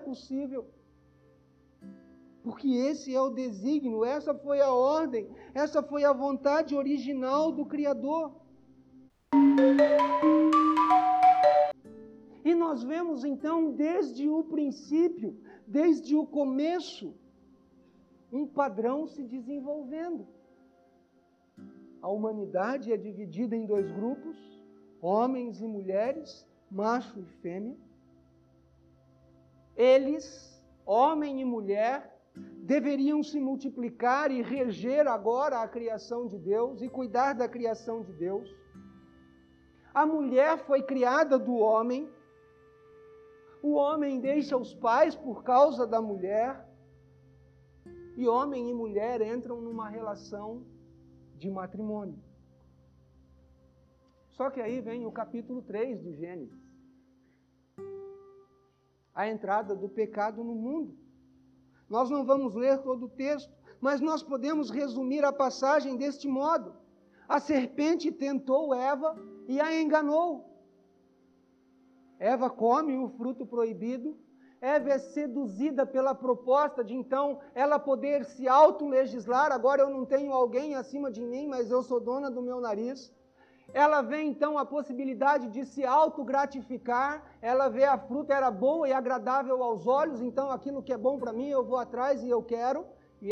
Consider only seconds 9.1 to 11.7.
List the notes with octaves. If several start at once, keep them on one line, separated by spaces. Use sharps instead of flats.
C#4
C5
D5
B5
D#4
D6
B5
F#5
F#5
D5